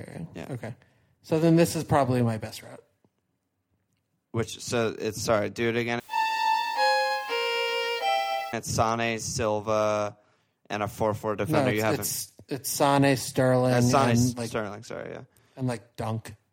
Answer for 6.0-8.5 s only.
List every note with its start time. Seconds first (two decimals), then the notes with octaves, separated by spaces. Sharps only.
6.12 A5 A#5
6.77 C5 G#5
7.29 A#4
8.02 E5 G5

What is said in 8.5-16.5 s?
It's Sane, Silva, and a four four No, defender. you haven't. it's it's Sane, Sterling, Uh, Sane, and like Sterling. Sorry, yeah. and like Dunk